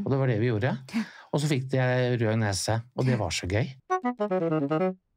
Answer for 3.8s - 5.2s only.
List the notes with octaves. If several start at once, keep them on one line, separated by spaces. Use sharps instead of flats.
F#4
B3
G#3
F#3
E3
D#3
C#3
D#3
F#3